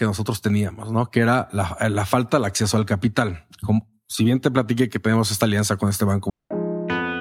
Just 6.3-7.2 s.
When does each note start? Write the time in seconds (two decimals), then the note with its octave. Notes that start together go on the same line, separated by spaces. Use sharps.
6.51 F3 G#3 D#4
6.90 F2 B3